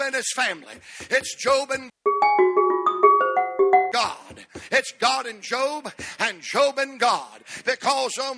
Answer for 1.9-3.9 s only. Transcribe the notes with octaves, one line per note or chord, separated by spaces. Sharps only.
G#4
G#5
F#4
G#4
F4
D#6
G#4
C5
F#5
G4
F#5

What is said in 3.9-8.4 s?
God. It's God and Job and Job and God. Because on